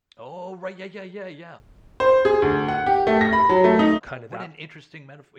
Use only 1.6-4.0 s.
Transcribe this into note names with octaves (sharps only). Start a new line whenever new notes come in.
C5
G#4
D2
F#5
G4
A3
A#6
B5
F#3
A3
D#4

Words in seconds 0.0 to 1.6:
Oh, right, yeah, yeah, yeah, yeah.